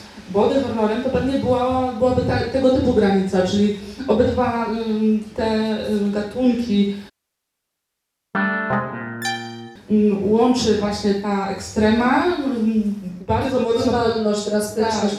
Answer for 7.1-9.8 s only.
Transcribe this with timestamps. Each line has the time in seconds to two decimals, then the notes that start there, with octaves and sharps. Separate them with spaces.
8.35 G3 A3 D4
8.70 C3 G#3
8.93 A#2
9.22 G5 A6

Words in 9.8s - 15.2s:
ym, łączy właśnie ta ekstrema, bardzo mocno, Emocjonalność, drastyczność Tak.